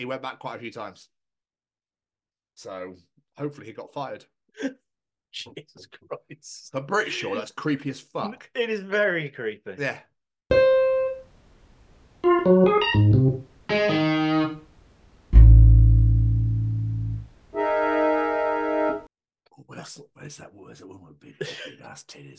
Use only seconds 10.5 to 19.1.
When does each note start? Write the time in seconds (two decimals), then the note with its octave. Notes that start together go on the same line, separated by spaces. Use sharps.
10.51 C5
12.24 F4
12.46 F#3
12.66 G#4
12.82 A#5
12.94 G#2
13.13 C3
13.70 G#3
13.89 D#3
15.33 A1 D#4
17.55 D#4 G#4 A#4 E5